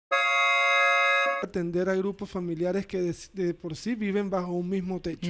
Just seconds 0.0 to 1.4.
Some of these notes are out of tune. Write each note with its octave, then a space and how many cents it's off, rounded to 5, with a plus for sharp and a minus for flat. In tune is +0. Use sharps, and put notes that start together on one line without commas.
C#5 +0 F5 -5 D#6 +30